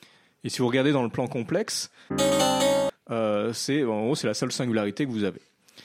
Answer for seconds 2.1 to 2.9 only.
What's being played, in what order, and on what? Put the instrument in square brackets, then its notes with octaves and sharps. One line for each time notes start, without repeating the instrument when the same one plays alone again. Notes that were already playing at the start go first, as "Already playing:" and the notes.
Already playing: [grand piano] F2 D3 G3
[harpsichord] C#4 D#4
D#4
C4 D4
C#4 D#4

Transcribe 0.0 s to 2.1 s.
Et si vous regardez dans le plan complexe,